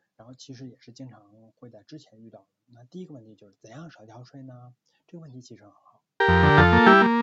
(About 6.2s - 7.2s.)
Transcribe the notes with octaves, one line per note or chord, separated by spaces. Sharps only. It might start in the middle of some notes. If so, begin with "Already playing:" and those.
Already playing: G4 A#4
F2
D3
F2 F4 A4
A#3
G3 E4 G4
A#3